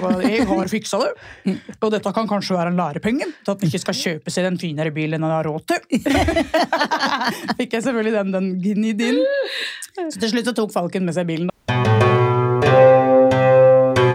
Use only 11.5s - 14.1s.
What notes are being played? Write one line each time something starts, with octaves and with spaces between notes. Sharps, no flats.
B2
A2
B2
D3
C3
C3
B2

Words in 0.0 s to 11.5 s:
Pappa, jeg har fiksa det. Og dette kan kanskje være en lærepenge til at han ikke skal kjøpe seg den finere bilen enn han har råd til. Fikk jeg selvfølgelig den, den gnidd inn. Så til slutt så tok Falken med seg bilen.